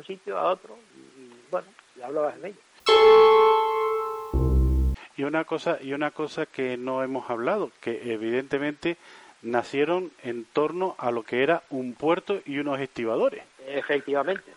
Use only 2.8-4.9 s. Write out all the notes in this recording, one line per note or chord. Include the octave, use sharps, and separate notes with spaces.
G#4 A4 C6 C#6 E6
C2